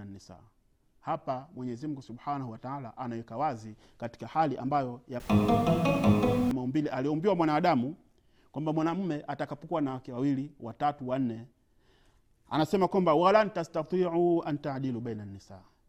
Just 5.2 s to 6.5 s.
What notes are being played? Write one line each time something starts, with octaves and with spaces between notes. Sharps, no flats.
G#2
A#3
E3
C#4
G#2
B3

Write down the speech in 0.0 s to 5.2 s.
nisa hapa mwenyezi mungu subhanahu wataala anaweka wazi katika hali ambayo ya